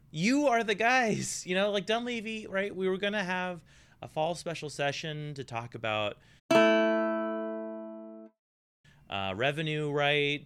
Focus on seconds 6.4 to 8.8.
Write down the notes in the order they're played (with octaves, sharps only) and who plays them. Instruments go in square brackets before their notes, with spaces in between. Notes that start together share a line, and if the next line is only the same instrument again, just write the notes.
[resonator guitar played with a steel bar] A3 E4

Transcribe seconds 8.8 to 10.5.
uh, revenue, right?